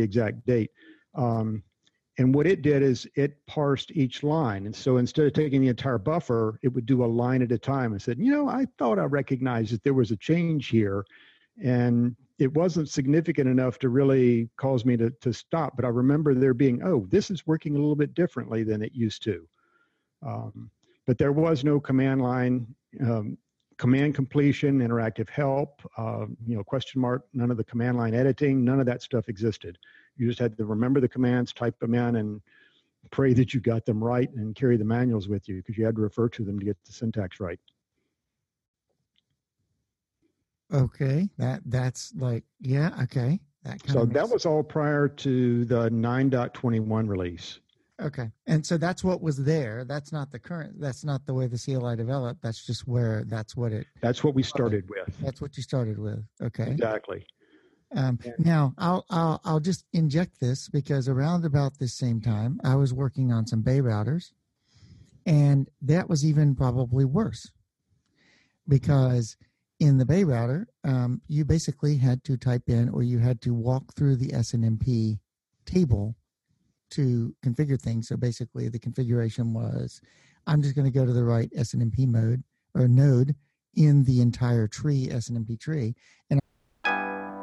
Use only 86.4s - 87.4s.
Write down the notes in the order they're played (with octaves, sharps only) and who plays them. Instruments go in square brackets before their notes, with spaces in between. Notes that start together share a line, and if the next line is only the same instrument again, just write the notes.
[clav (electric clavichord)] G2 G3 B3 E4 G#5